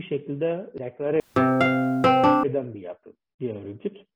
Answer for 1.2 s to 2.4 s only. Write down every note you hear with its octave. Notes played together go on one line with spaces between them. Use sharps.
C3
F5
C4
D4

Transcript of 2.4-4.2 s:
eden bir yapı, bir örgüt.